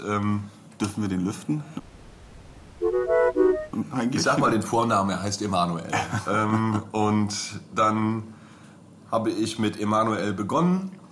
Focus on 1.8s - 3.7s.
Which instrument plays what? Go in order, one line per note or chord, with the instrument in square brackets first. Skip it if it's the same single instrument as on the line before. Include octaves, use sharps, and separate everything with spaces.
[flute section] F4 F#4 A4
F#4 G#4 B4
F#4 A4 B4 E5
D#4 F#4 G4 B4
D#5